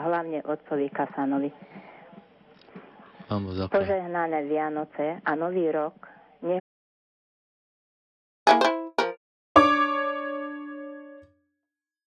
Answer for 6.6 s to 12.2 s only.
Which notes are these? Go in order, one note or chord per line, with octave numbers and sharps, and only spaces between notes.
A#3 E4 G#4
E4 C5
F3 A#4
D4 C#5 D6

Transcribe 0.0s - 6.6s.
hlavne otcovi Kasanovi. Požehnané Vianoce a Nový rok. Nech